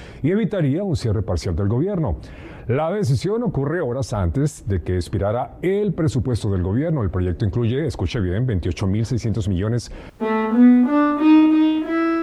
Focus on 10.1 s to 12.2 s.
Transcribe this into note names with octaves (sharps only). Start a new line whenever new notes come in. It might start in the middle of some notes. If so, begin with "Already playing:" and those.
A3
B3
D4
D#4
D#4
E4